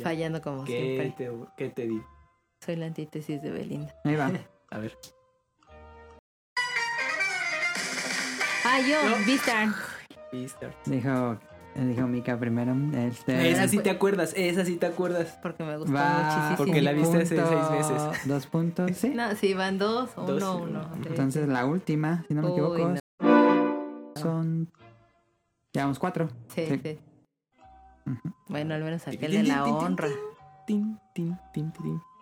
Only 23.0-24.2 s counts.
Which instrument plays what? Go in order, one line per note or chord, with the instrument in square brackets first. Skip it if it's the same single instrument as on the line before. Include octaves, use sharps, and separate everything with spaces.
[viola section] F3 A#3 D4 F#4 B4